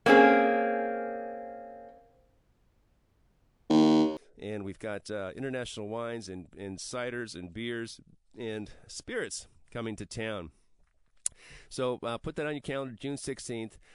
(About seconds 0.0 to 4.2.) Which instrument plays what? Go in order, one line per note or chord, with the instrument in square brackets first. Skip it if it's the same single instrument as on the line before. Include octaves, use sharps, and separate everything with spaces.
[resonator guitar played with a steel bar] A#3 C4 C#4 G#4
[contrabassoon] D#2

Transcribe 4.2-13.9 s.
and we've got uh, international wines and, and ciders and beers and spirits coming to town. So uh, put that on your calendar, June 16th.